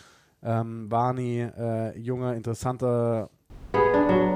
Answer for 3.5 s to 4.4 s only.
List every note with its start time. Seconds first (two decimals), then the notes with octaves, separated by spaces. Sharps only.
3.74 B3 G#4
3.94 D4
4.09 F#3